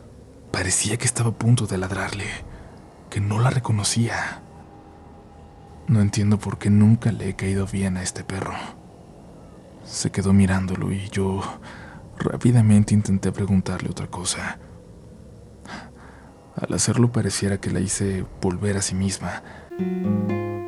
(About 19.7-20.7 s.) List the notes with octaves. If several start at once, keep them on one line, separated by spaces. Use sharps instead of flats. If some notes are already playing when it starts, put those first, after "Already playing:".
Already playing: F4
F#3
G#2
F4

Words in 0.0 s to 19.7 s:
Parecía que estaba a punto de ladrarle, que no la reconocía. No entiendo por qué nunca le he caído bien a este perro. Se quedó mirándolo y yo rápidamente intenté preguntarle otra cosa. Al hacerlo pareciera que la hice volver a sí misma